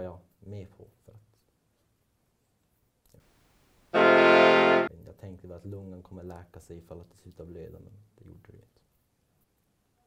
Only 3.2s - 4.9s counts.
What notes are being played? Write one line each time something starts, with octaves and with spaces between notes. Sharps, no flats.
C3 F3 G#3 A3 F4